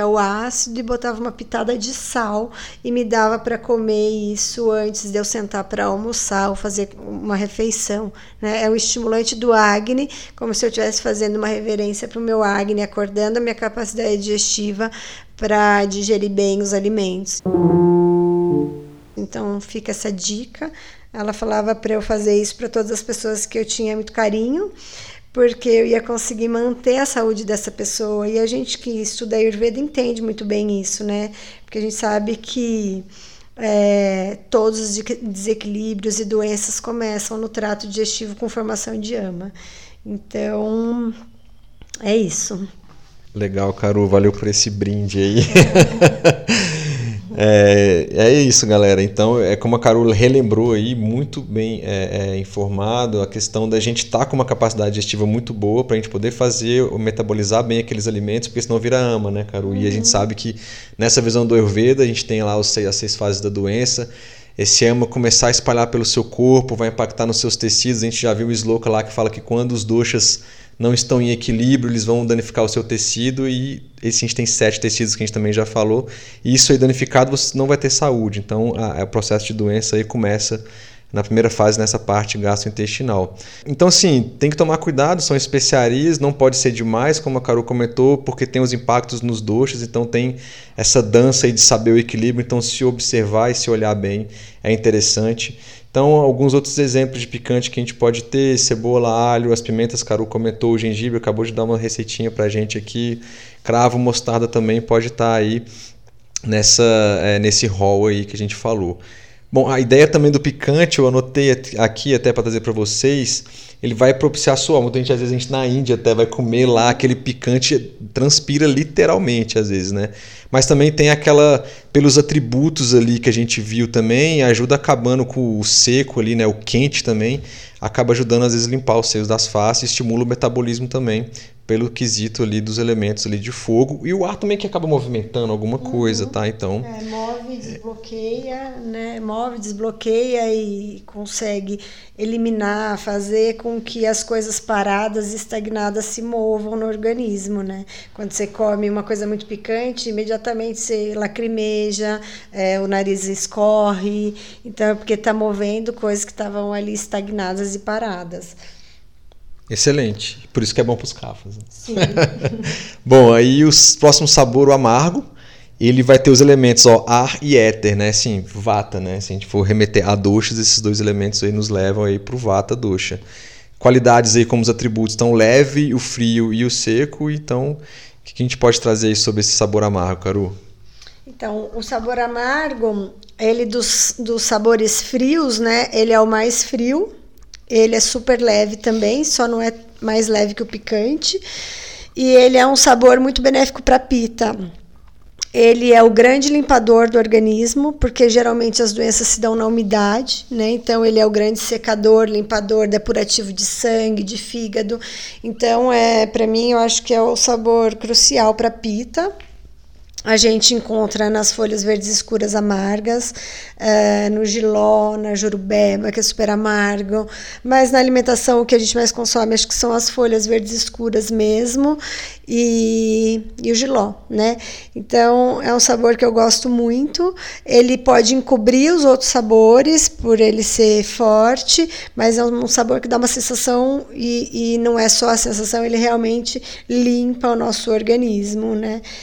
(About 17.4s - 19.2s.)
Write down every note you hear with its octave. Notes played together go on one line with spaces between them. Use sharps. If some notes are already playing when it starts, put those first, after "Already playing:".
F#3
F3
E3
F3
D3